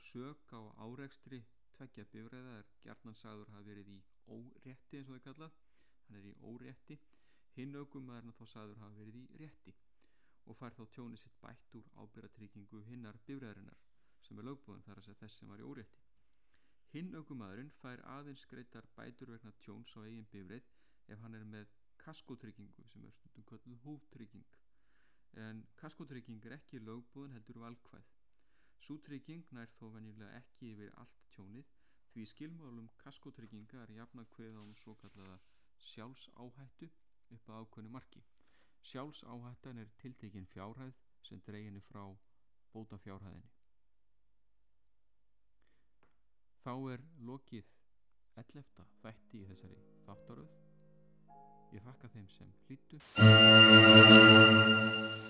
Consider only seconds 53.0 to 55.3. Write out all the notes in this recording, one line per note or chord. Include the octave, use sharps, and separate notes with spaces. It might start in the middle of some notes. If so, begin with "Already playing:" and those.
A2 F6